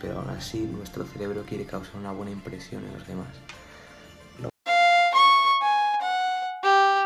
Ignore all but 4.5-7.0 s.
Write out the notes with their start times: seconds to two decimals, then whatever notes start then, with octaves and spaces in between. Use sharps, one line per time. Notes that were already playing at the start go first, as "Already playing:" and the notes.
4.66 F5
5.15 C#6
5.62 G#5
6.02 F#5
6.64 G4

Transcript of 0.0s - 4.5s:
pero aún así nuestro cerebro quiere causar una buena impresión en los demás. Lo